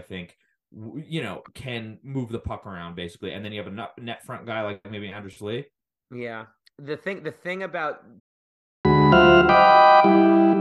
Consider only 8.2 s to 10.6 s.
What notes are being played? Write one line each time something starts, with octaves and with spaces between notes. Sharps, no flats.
D2 G#3 F#4 B5
F#3 F4 C5 E5 F#5 F6
D#5 F#5 G5 B5 D6
G3 E4